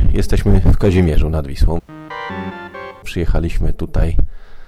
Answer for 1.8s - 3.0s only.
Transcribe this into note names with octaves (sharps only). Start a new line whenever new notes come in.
D#3
A#4 B4 D5 G5 B5 C6
F#2 G3 C#4 A5
F4 A5
G4 C5 C#5